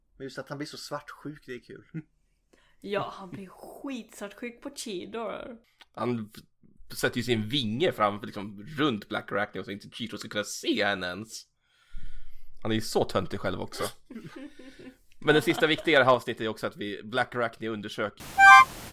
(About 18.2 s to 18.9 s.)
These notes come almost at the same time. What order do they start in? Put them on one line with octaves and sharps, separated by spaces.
G5 G6 D6 C6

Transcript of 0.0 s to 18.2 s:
Men just att han blir så svartsjuk, det är kul. Ja, han blir skitsvartsjuk på Cheetor. Han sätter ju sin vinge framför, liksom runt Black Arachnia så inte Cheeto ska kunna se henne ens. Han är ju så töntig själv också. Men det sista viktiga i det här avsnittet är också att vi, Black Rackney undersöker